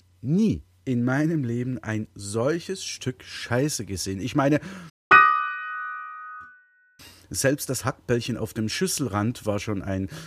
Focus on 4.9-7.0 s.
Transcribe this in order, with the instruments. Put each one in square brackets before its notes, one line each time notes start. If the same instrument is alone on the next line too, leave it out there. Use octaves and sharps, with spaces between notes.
[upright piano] D6 D#6 F#6 A#6 D#7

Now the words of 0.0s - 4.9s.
nie in meinem Leben ein solches Stück Scheiße gesehen. Ich meine,